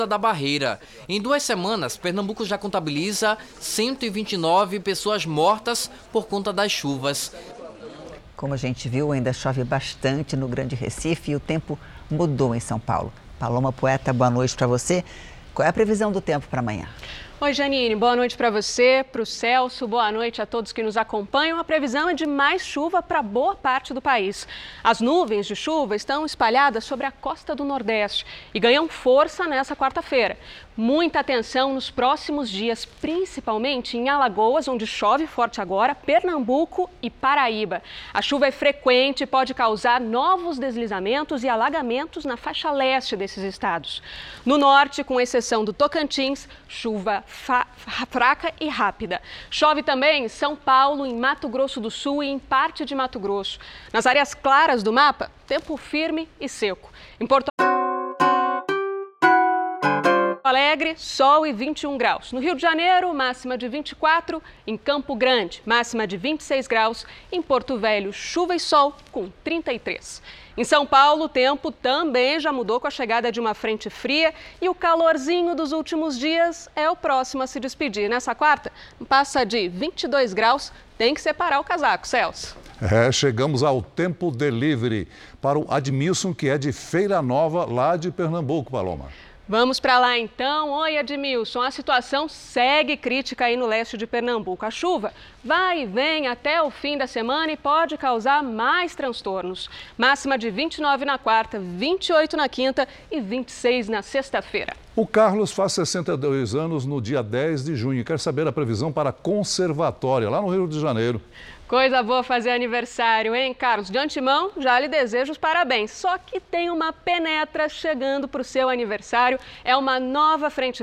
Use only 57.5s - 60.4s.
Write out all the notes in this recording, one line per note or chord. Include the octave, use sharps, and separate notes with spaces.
C4 F#4 C#5
C4 C#4 F#4 C#5
G4
E4 F#4 F#5
D3 G3 C5 G#5
G3 C#4 F4 C5 D5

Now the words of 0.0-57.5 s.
da barreira. Em duas semanas, Pernambuco já contabiliza 129 pessoas mortas por conta das chuvas. Como a gente viu, ainda chove bastante no Grande Recife e o tempo mudou em São Paulo. Paloma Poeta, boa noite para você. Qual é a previsão do tempo para amanhã? Oi, Janine, boa noite para você, para o Celso, boa noite a todos que nos acompanham. A previsão é de mais chuva para boa parte do país. As nuvens de chuva estão espalhadas sobre a costa do Nordeste e ganham força nessa quarta-feira. Muita atenção nos próximos dias, principalmente em Alagoas, onde chove forte agora, Pernambuco e Paraíba. A chuva é frequente e pode causar novos deslizamentos e alagamentos na faixa leste desses estados. No norte, com exceção do Tocantins, chuva fraca e rápida. Chove também em São Paulo, em Mato Grosso do Sul e em parte de Mato Grosso. Nas áreas claras do mapa, tempo firme e seco. Em Porto